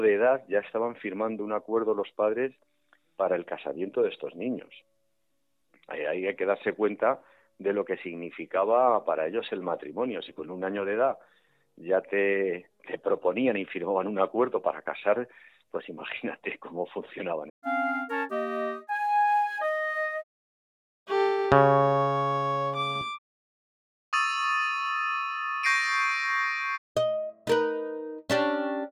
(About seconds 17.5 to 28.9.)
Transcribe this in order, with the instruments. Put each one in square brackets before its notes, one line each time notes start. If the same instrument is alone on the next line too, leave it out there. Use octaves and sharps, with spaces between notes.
[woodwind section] C4 C#4 F5
C#4 A#4 C#5 A5
A#3 G4 D#5
G#5
D#5
[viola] G4 A4
[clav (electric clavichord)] C#3 [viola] C#5
[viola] D6
[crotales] C#6 D#6 E6 A6 D#7
C#6 G6 A#6 C7 D7 D#7
[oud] D#5
D#4 A#4 B4
C#4 D4 G4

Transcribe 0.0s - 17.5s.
de edad ya estaban firmando un acuerdo los padres para el casamiento de estos niños. Ahí hay que darse cuenta de lo que significaba para ellos el matrimonio. Si con un año de edad ya te, proponían y firmaban un acuerdo para casar, pues imagínate cómo funcionaban